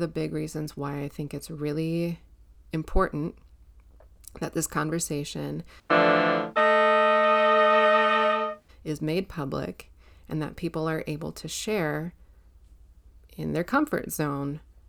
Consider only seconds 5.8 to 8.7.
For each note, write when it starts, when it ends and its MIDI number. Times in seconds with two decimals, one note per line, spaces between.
5.90 6.45 45
5.90 6.45 50
5.90 6.45 52
5.90 6.45 53
5.90 6.45 62
6.56 8.50 57
6.56 8.50 69
6.56 8.50 75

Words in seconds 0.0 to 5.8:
the big reasons why I think it's really important that this conversation